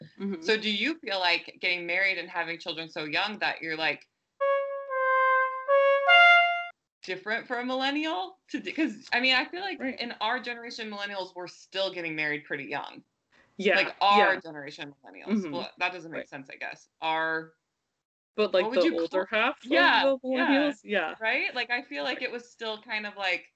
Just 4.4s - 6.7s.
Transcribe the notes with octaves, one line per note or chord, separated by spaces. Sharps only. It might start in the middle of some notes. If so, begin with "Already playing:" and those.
Already playing: C#5
C5
C#5
F5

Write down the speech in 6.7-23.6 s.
different for a millennial to because I mean I feel like right. in our generation millennials we're still getting married pretty young. Yeah. Like our yeah. generation millennials. Mm-hmm. Well, that doesn't make right. sense I guess. Our but like the older call? half yeah, yeah, yeah right like i feel like it was still kind of like